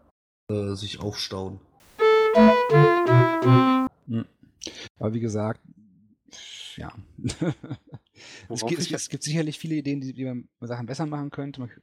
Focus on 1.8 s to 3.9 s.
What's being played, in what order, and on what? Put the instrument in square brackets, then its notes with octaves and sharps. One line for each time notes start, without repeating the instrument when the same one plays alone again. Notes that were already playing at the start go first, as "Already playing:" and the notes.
[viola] A4
[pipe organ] A3 [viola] B4
[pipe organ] D3 [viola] F4
[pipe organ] B2 [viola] E4
[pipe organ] B2 [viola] C4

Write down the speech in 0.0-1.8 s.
äh, sich aufstauen.